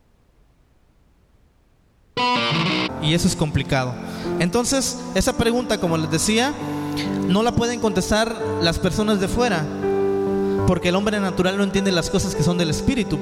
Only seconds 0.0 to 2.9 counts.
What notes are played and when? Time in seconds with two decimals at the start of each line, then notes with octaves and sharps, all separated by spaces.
2.18 B3 B4
2.36 A#3 D5
2.51 D2 E3
2.65 F#3 D#4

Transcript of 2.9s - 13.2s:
Y eso es complicado. Entonces, esa pregunta, como les decía, no la pueden contestar las personas de fuera. Porque el hombre natural no entiende las cosas que son del espíritu.